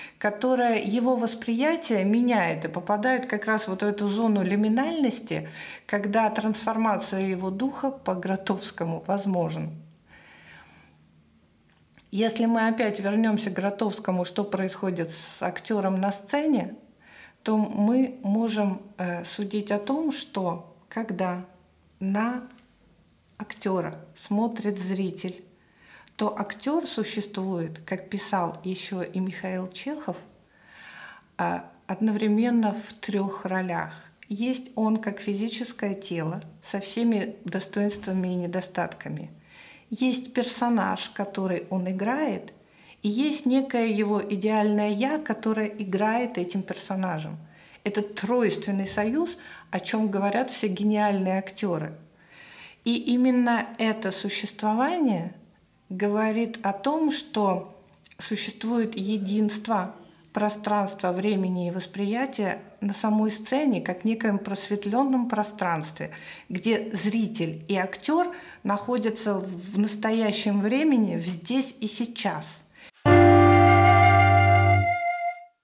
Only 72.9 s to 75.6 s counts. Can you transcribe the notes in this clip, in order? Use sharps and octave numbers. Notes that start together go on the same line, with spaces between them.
G2 D4 F4 G4 F5